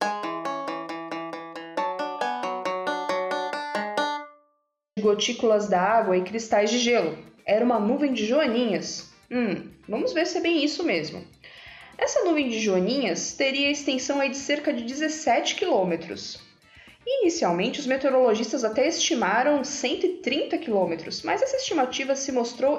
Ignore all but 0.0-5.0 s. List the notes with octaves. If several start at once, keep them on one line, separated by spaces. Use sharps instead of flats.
G#3 G#5
E3
C#4
E3
E3
E3
E3
E3
F#3 A5
D4
B3 G#5
F#3
F#3
D4
F#3
D4
D4
G#3
D4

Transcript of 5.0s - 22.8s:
gotículas d'água e cristais de gelo. Era uma nuvem de joaninhas. Hum, vamos ver se é bem isso mesmo. Essa nuvem de joaninhas teria extensão de cerca de 17 quilômetros. Inicialmente, os meteorologistas até estimaram 130 quilômetros, mas essa estimativa se mostrou